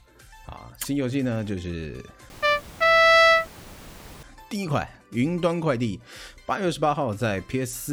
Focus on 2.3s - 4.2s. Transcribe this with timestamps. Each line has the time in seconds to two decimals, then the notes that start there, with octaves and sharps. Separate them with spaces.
2.43 D5
2.82 E5